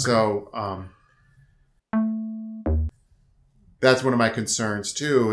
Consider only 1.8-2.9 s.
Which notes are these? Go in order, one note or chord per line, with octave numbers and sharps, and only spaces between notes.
A3
D#2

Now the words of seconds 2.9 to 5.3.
that's one of my concerns too.